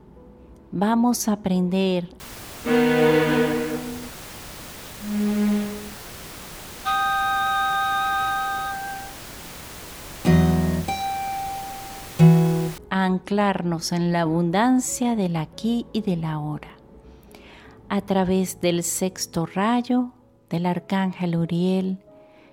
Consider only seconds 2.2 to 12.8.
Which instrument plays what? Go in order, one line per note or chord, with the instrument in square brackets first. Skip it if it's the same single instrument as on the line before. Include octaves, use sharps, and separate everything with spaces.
[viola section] D#3 B3
[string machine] G#3
[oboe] G5 [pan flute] D#6
[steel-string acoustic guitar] E2 F#3 D#5
G5
E3 F#4